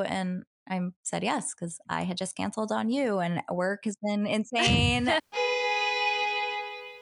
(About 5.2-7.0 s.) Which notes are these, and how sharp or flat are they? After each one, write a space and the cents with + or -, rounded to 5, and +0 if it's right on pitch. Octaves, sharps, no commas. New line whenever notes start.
G#4 +0 B4 +0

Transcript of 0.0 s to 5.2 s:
And I said yes because I had just canceled on you and work has been insane.